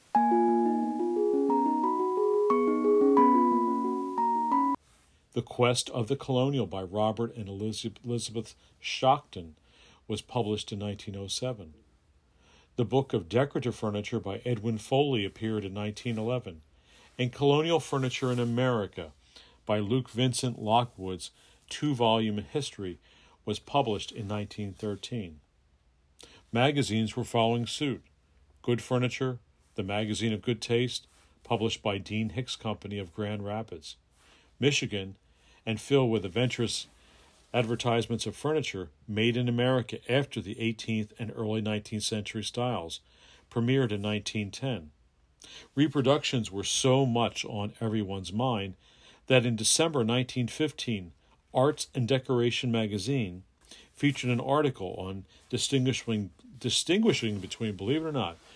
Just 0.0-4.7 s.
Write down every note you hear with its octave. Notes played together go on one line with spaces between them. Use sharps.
A#3 G#5
F4
A#3
D#4
B3
F4
G#4
C#4
B3 A#5
D#4
F#4 B5
F#4
G#4
G#4
B3 C#6
D#4
G#4
C#4
B3 B5
F4
A#3
C#4
F#4
F#4
A#3 A#5
D#4
C#4 B5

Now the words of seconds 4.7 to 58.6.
The Quest of the Colonial by Robert and Elizabeth Stockton was published in 1907. The Book of Decorative Furniture by Edwin Foley appeared in 1911, and Colonial Furniture in America by Luke Vincent Lockwood's two volume history was published in 1913. Magazines were following suit. Good Furniture, the Magazine of Good Taste, published by Dean Hicks Company of Grand Rapids, Michigan, and filled with adventurous advertisements of furniture made in America after the 18th and early 19th century styles, premiered in 1910. Reproductions were so much on everyone's mind that in December 1915, Arts and Decoration magazine featured an article on distinguishing distinguishing between, believe it or not,